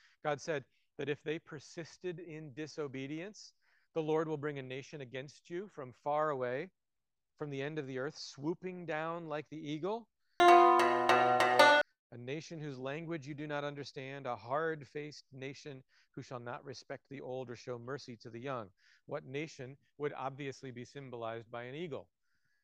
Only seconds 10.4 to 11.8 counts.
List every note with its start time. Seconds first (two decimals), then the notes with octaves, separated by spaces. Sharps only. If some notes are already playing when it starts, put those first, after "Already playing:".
Already playing: F4
10.48 B3
10.79 B2
11.09 B2
11.40 B2
11.59 D4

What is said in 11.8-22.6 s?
a nation whose language you do not understand, a hard faced nation who shall not respect the old or show mercy to the young. What nation would obviously be symbolized by an eagle?